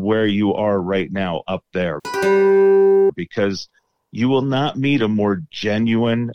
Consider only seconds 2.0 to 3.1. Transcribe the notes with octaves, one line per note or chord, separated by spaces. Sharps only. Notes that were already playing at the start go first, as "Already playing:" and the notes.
B4
G4
G3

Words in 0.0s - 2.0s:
where you are right now up there